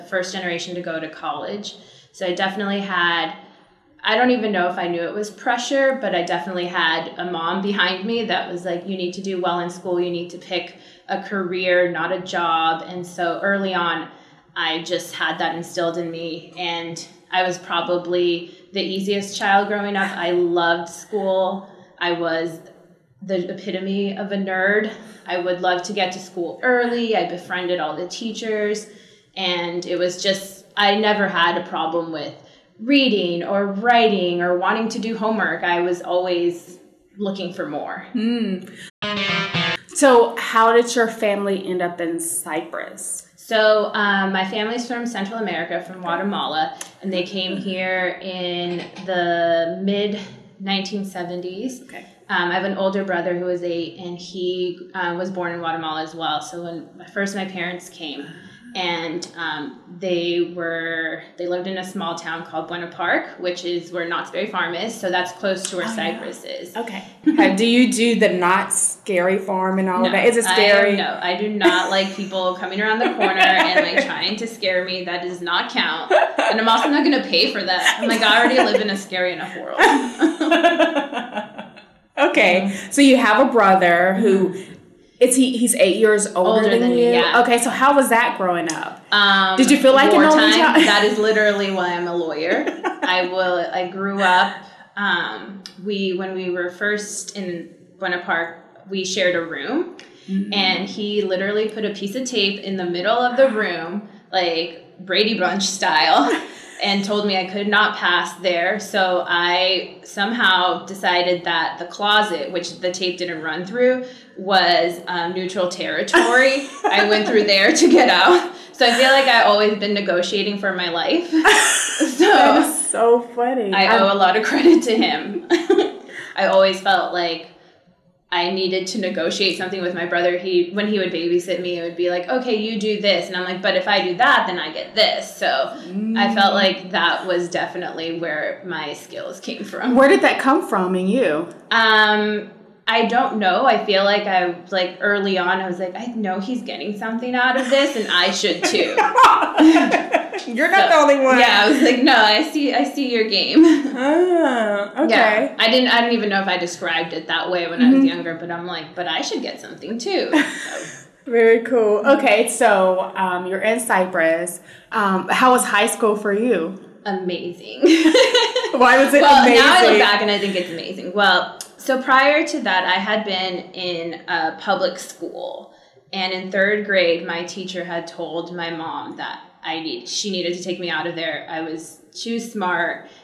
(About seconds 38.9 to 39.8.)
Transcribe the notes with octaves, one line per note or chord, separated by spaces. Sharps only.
G#3
G3
F3
E3 F3